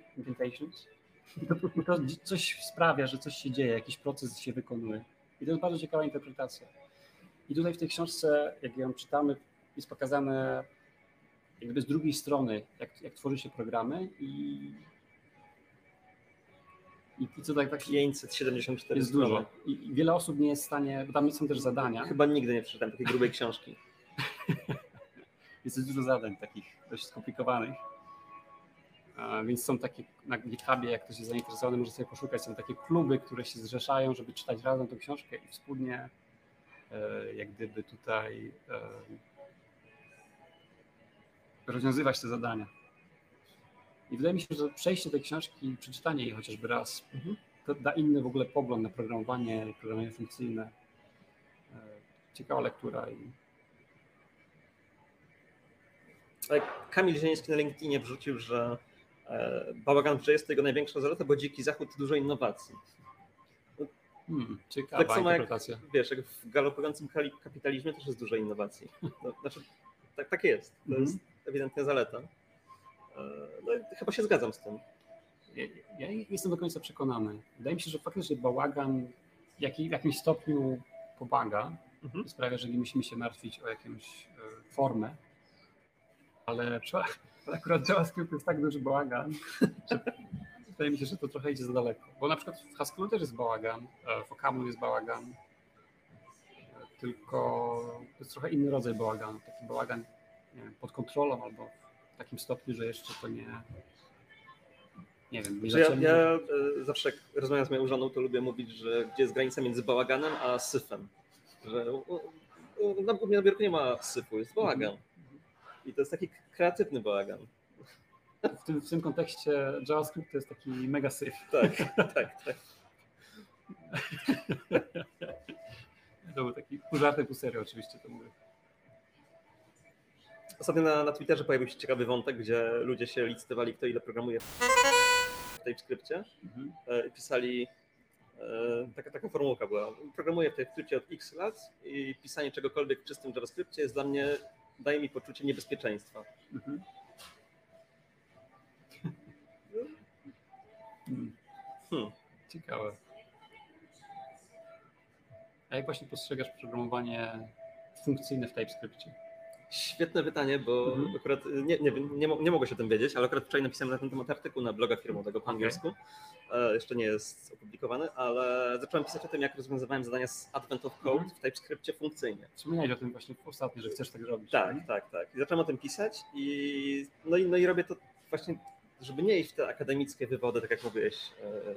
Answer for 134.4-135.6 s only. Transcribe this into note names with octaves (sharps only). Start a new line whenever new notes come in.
B3
C5
B4
C#4
B4